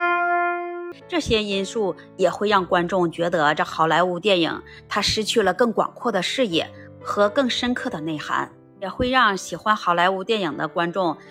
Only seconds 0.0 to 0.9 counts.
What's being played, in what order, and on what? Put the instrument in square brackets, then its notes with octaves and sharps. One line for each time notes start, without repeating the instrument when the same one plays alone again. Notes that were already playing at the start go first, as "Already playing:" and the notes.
Already playing: [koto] F4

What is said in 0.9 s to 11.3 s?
这些因素也会让观众觉得这好莱坞电影它失去了更广阔的视野和更深刻的内涵。也会让喜欢好莱坞电影的观众，